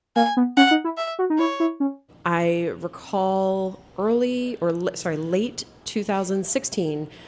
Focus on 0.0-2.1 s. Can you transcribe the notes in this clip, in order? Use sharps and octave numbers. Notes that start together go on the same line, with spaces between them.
A#3 G#5
B3
C#4 F#5
D#4
E4
E5
F#4
D#4
E4 C#5
E4
C#4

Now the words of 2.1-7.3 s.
I recall early or sorry, late 2016,